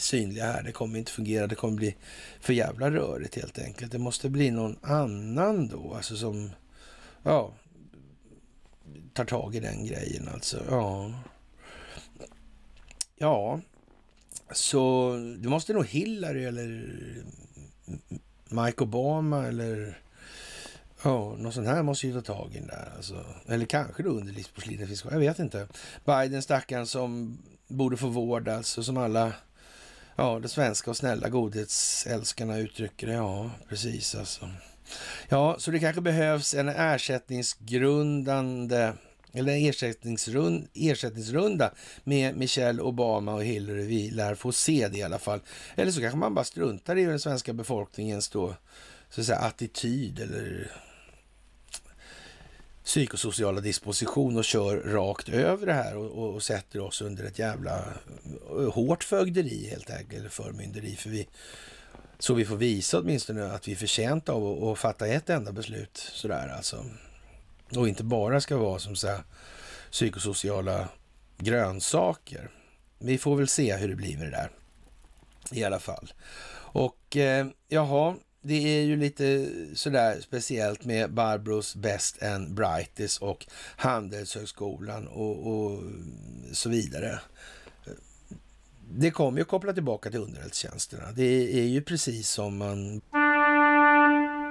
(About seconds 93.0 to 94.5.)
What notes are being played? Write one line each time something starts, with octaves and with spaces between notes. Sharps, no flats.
D4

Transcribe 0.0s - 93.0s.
synliga här. Det kommer inte fungera. Det kommer bli för jävla rörigt helt enkelt. Det måste bli någon annan då, alltså som, ja, tar tag i den grejen alltså. Ja. Ja, så du måste nog Hillary eller Mike Obama eller Ja, något sånt här måste ju ta tag i där. Alltså. Eller kanske då underlivsporslinet finns kvar. Jag vet inte. Biden stackaren som borde få vård alltså, som alla, ja, de svenska och snälla godhetsälskarna uttrycker det. Ja, precis alltså. Ja, så det kanske behövs en ersättningsgrundande eller ersättningsrund, ersättningsrunda med Michelle Obama och Hillary. Vi lär få se det i alla fall. Eller så kanske man bara struntar i den svenska befolkningens då, så att säga, attityd eller psykosociala disposition och kör rakt över det här och, och, och sätter oss under ett jävla eh, hårt fögderi helt enkelt, eller förmynderi. För vi, så vi får visa åtminstone att vi är förtjänta av att, att fatta ett enda beslut sådär alltså. Och inte bara ska vara som så här, psykosociala grönsaker. Vi får väl se hur det blir med det där i alla fall. Och eh, jaha, det är ju lite sådär speciellt med Barbros Best and Brightest och Handelshögskolan och, och så vidare. Det kommer ju koppla tillbaka till underrättelsetjänsterna. Det är ju precis som man